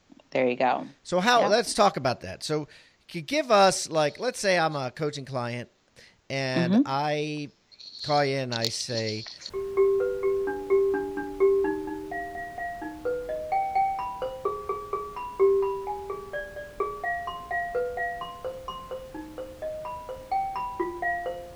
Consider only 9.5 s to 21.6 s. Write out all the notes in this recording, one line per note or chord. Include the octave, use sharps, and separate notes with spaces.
G4
G4
B4
G4
D4
G4
D4
D4
G4
D#4
D#4
F5
F5
F5
D#4
B4
D#5
G5
G5
B5
C5
G#4
G#4
G#4
B5
G4
B5
G#5
G#4
D5
D5
G#4
F5
C6
F5
B4
F5
C6
C5
C6
C5
D#4
C5
D#5
B5
C5
G5
B5
F4
F5
C5